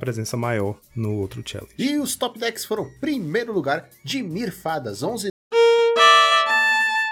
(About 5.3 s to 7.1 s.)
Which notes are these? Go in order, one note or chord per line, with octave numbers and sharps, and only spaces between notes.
A#4
D5 E5
A5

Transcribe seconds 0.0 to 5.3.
presença maior no outro challenge. E os top decks foram: primeiro lugar, Dimir Fadas, 11